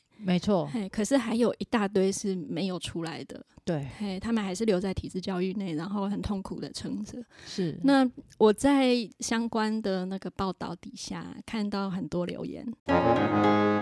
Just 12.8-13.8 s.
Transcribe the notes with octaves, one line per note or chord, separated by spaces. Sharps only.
F2 C#4
A#2
G#2 D#3
G#2
G#4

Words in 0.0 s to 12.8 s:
没错，嘿，可是还有一大堆是没有出来的，对，嘿，他们还是留在体制教育内，然后很痛苦的撑着。是，那我在相关的那个报道底下看到很多留言，